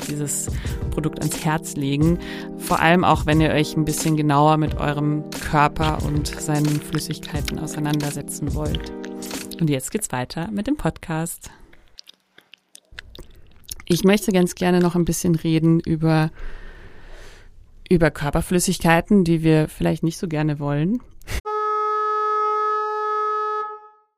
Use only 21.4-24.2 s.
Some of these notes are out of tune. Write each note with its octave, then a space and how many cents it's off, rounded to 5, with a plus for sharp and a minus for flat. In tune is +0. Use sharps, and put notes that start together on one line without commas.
G#4 +40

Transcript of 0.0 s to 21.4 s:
dieses Produkt ans Herz legen. Vor allem auch, wenn ihr euch ein bisschen genauer mit eurem Körper und seinen Flüssigkeiten auseinandersetzen wollt. Und jetzt geht's weiter mit dem Podcast. Ich möchte ganz gerne noch ein bisschen reden über, über Körperflüssigkeiten, die wir vielleicht nicht so gerne wollen.